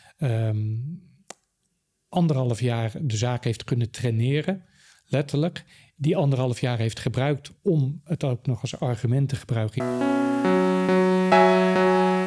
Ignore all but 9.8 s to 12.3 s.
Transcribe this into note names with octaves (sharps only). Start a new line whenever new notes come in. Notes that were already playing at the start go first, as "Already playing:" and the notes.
Already playing: B2 E5
C#4
F#3
F#3
F#3 E5 G#5
F#3